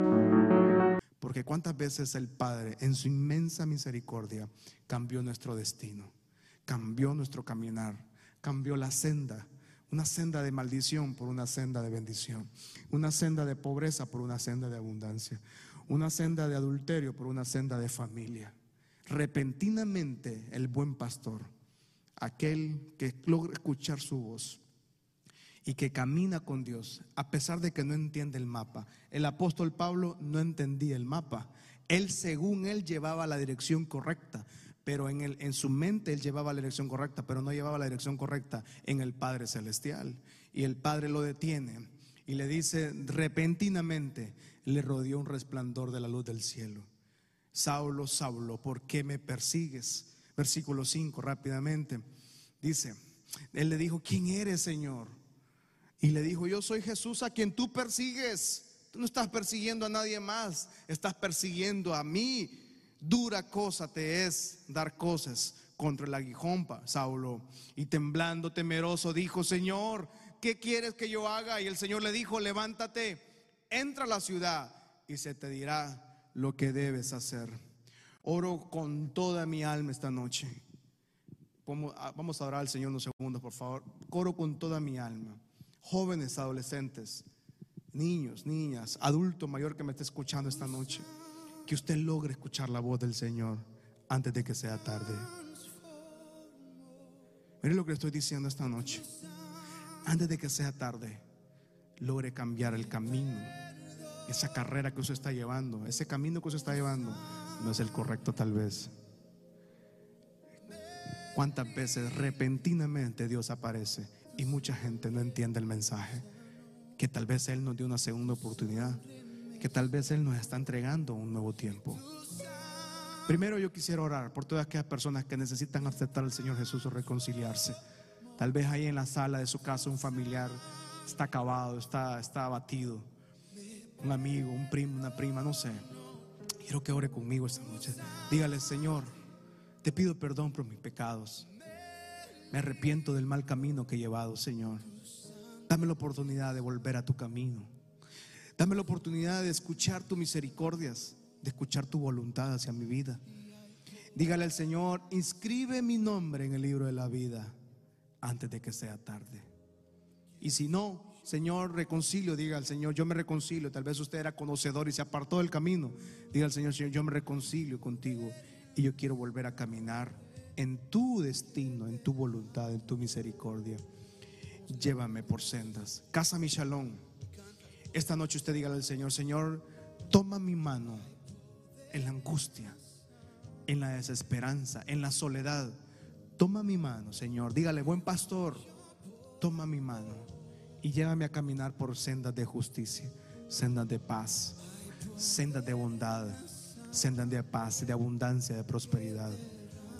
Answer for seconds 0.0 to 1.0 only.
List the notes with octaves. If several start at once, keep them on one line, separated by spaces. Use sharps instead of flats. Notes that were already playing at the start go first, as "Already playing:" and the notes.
Already playing: F#3 D#4
A2
A2
F#3
F#3
F#4